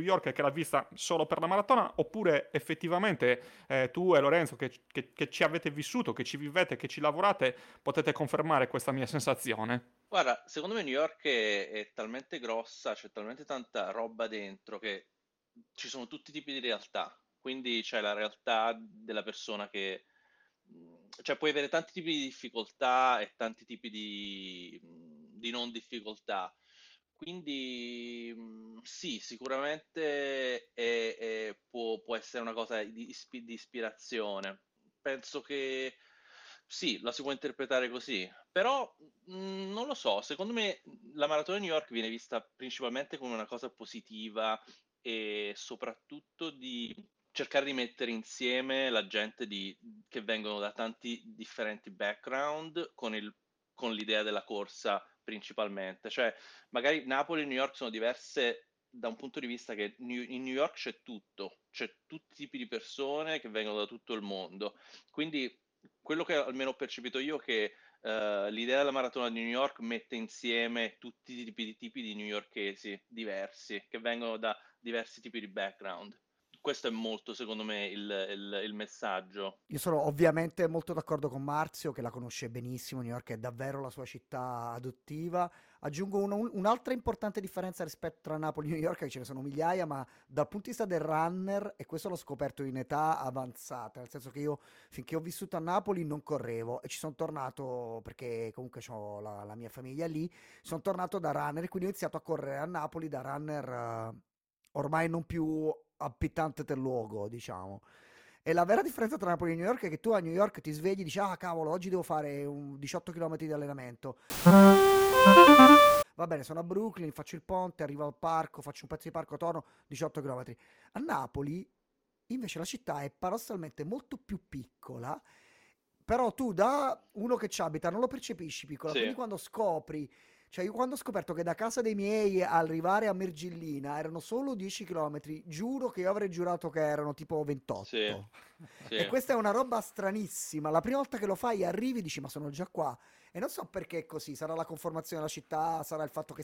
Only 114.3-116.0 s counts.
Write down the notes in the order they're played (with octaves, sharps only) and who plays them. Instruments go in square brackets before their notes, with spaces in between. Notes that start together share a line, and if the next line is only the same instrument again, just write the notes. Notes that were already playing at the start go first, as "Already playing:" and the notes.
[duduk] F3
[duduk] G3 [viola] G4
[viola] C5
[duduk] G3
F4
[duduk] D4 [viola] D5
[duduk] C4
D4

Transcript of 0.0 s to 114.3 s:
York e che l'ha vista solo per la maratona, oppure effettivamente eh, tu e Lorenzo che, che, che, ci avete vissuto, che ci vivete, che ci lavorate, potete confermare questa mia sensazione. Guarda, secondo me New York è, è talmente grossa, c'è talmente tanta roba dentro che ci sono tutti i tipi di realtà. Quindi c'è la realtà della persona che cioè puoi avere tanti tipi di difficoltà e tanti tipi di, di non difficoltà. Quindi sì, sicuramente è, è, può, può, essere una cosa di, di, ispirazione. Penso che sì, la si può interpretare così, però mh, mm, non lo so, secondo me la maratona di New York viene vista principalmente come una cosa positiva e soprattutto di cercare di mettere insieme la gente di, che vengono da tanti differenti background con, il, con l'idea della corsa principalmente. Cioè, magari Napoli e New York sono diverse da un punto di vista che in New York c'è tutto, c'è tutti i tipi di persone che vengono da tutto il mondo. Quindi quello che almeno ho percepito io è che uh, l'idea della maratona di New York mette insieme tutti i tipi tipi di newyorkesi diversi, che vengono da diversi tipi di background questo è molto, secondo me, il, il, il, messaggio. Io sono ovviamente molto d'accordo con Marzio, che la conosce benissimo. New York è davvero la sua città adottiva. Aggiungo un, un'altra importante differenza rispetto a Napoli e New York, che ce ne sono migliaia, ma dal punto di vista del runner, e questo l'ho scoperto in età avanzata, nel senso che io finché ho vissuto a Napoli non correvo e ci sono tornato perché comunque ho la, la mia famiglia lì. Sono tornato da runner e quindi ho iniziato a correre a Napoli da runner. Uh, ormai non più appetante del luogo, diciamo. E la vera differenza tra Napoli e New York è che tu a New York ti svegli e dici: Ah, cavolo, oggi devo fare un 18 km di allenamento.